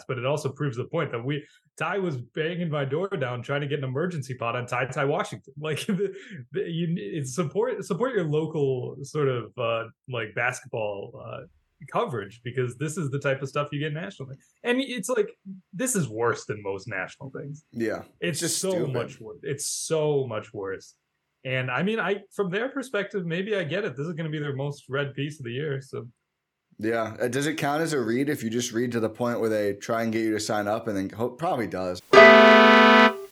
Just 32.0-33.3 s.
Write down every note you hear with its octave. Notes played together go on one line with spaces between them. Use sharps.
A3 B3 G4 G#4 E5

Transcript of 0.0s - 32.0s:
but it also proves the point that we ty was banging my door down trying to get an emergency pot on ty ty washington. Like the, the, you it's support support your local sort of uh like basketball uh coverage because this is the type of stuff you get nationally. And it's like this is worse than most national things. Yeah. It's, just so stupid. much worse it's so much worse and I mean, I from their perspective, maybe I get it. This is going to be their most read piece of the year. So, yeah, uh, does it count as a read if you just read to the point where they try and get you to sign up, and then hope, probably does.